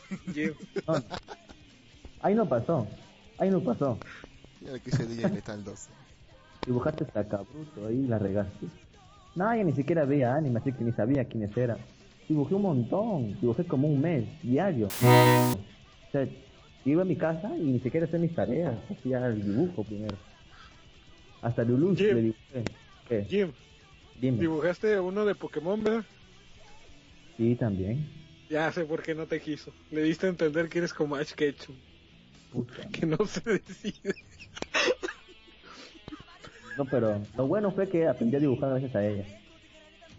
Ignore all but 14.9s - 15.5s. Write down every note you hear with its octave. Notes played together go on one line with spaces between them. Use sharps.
B2 B3 D#4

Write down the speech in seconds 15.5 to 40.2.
O sea, iba a mi casa y ni siquiera hacía mis tareas, hacía el dibujo primero. Hasta Lulu Jim. le dibujé. ¿Qué? Jim, Dime. dibujaste uno de Pokémon, ¿verdad? Sí, también. Ya sé por qué no te quiso. Le diste a entender que eres como Ash Ketchum. Puta. Que no se decide. No, pero lo bueno fue que aprendí a dibujar gracias a ella.